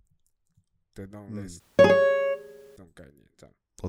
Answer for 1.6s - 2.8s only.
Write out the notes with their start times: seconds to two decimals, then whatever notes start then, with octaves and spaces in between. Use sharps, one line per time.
1.79 C#5
1.84 G#4
1.89 C#5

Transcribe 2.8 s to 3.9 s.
这种概念，这样我。